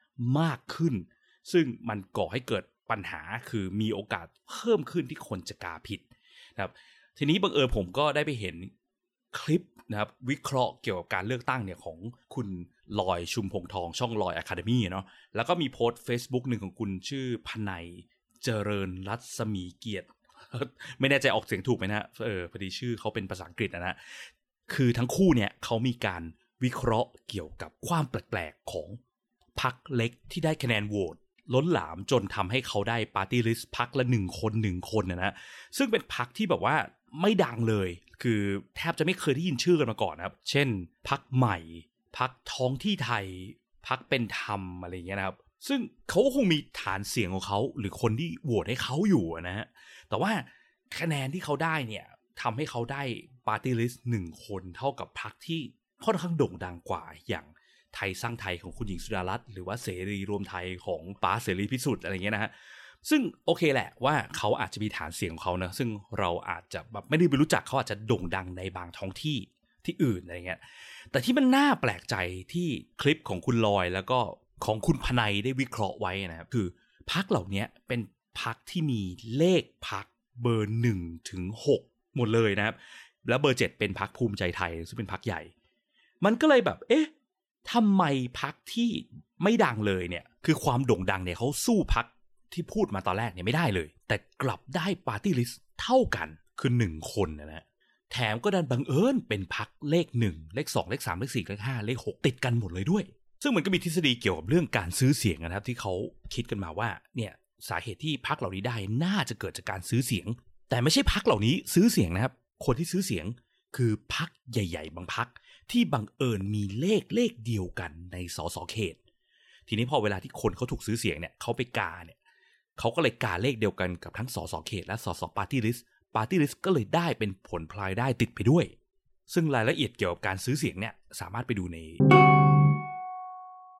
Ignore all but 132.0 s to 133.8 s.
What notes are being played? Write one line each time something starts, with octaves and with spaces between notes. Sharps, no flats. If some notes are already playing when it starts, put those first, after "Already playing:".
Already playing: D2 C3 G3
F#4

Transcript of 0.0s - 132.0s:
มากขึ้นซึ่งมันก่อให้เกิดปัญหาคือมีโอกาสเพิ่มขึ้นที่คนจะกาผิดนะครับทีนี้บังเอิญผมก็ได้ไปเห็นคลิปนะครับวิเคราะห์เกี่ยวกับการเลือกตั้งเนี่ยของคุณ ลอยชุมพงษ์ทองช่องลอย Academy เนาะ แล้วก็มีโพสต์ Facebook หนึ่งของคุณชื่อพนัย เจริญรัศมีเกียรติไม่แน่ใจออกเสียงถูกไหมนะเออพอดีชื่อเขาเป็นภาษาอังกฤษนะนะคือทั้งคู่เนี่ยเขามีการวิเคราะห์เกี่ยวกับความแปลกๆของพรรคเล็กที่ได้คะแนนโหวตล้นหลามจนทำให้เขาได้ปาร์ตี้ลิสต์พรรคละหนึ่งคนหนึ่งคนนะนะซึ่งเป็นพักที่แบบว่าไม่ดังเลยคือแทบจะไม่เคยได้ยินชื่อกันมาก่อนนะครับ เช่นพักใหม่พักท้องที่ไทยพักเป็นธรรมอะไรอย่างเงี้ยนะครับซึ่งเขาคงมีฐานเสียงของเขาหรือคนที่โหวตให้เขาอยู่นะฮะแต่ว่าคะแนนที่เขาได้เนี่ยทำให้เขาได้ปาร์ตี้ลิสต์หนึ่งคนเท่ากับพักที่ค่อนข้างโด่งดังกว่าอย่างไทยสร้างไทยของคุณหญิงสุดารัตน์หรือว่าเสรีรวมไทยของป้าเสรีพิสุทธิ์อะไรเงี้ยนะฮะซึ่งโอเคแหละว่าเขาอาจจะมีฐานเสียงของเขานะซึ่งเราอาจจะแบบไม่ได้ไปรู้จักเขาอาจจะโด่งดังในบางท้องที่ที่อื่นอะไรเงี้ยแต่ที่มันน่าแปลกใจที่คลิปของคุณลอยแล้วก็ของคุณพนัยได้วิเคราะห์ไว้นะครับคือพักเหล่านี้เป็นพักที่มีเลขพักเบอร์หนึ่งถึงหกหมดเลยนะครับแล้วเบอร์เจ็ดเป็นพักภูมิใจไทยซึ่งเป็นพักใหญ่มันก็เลยแบบ เอ๊ะทำไมพรรคที่ไม่ดังเลยเนี่ย คือความโด่งดังเนี่ยเขาสู้พรรคที่พูดมาตอนแรกเนี่ยไม่ได้เลย แต่กลับได้ปาร์ตี้ลิสต์เท่ากันคือหนึ่งคนนะฮะแถมก็ดันบังเอิญเป็นพรรคเลขหนึ่งเลขสองเลขสามเลขสี่เลขห้าเลขหกติดกันหมดเลยด้วยซึ่งมันก็มีทฤษฎีเกี่ยวกับเรื่องการซื้อเสียงนะครับ ที่เขาคิดกันมาว่าเนี่ยสาเหตุที่พรรคเหล่านี้ได้น่าจะเกิดจากการซื้อเสียงแต่ไม่ใช่พรรคเหล่านี้ซื้อเสียงนะครับคนที่ซื้อเสียงคือพรรคใหญ่ ๆ บางพรรคที่บังเอิญมีเลขเลขเดียวกันในสสเขตทีนี้พอเวลาที่คนเขาถูกซื้อเสียงเนี่ยเขาไปกาเนี่ยเขาก็เลยกาเลขเดียวกันกับทั้งสสเขตและสสปาร์ตี้ลิสต์ปาร์ตี้ลิสต์ก็เลยได้เป็นผลพลอยได้ติดไปด้วยซึ่งรายละเอียดเกี่ยวกับการซื้อเสียงเนี่ยสามารถไปดูใน